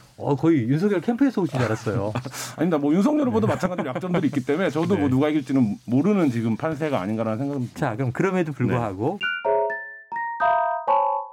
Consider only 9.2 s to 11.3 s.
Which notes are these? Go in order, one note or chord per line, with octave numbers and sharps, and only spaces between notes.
F6 F#6 D7 F7
G#4 C5 C#5 E5 A#5
A6
A#5 A#6
E5 F5 A#5 B5 D#6 G6
C5 C#5 G#5 A5 B5 C#6